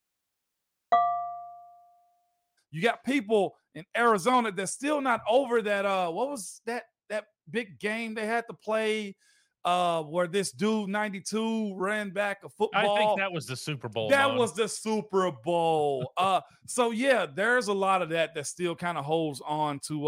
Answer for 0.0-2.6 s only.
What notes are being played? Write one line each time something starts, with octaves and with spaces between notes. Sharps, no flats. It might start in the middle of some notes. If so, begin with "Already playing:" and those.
F5 D6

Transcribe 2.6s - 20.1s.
You got people in Arizona that's still not over that. Uh, what was that that big game they had to play? Uh, where this dude 92 ran back a football. I think that was the Super Bowl. That Mon. was the Super Bowl. uh, so yeah, there's a lot of that that still kind of holds on to